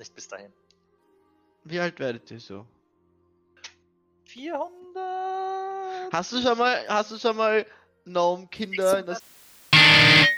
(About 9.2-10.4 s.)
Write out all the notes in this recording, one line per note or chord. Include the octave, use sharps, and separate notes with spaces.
D#3 D4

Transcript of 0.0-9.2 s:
nicht bis dahin. Wie alt werdet ihr so? 400? Hast du schon mal, hast du schon mal Gnome-Kinder in der 600.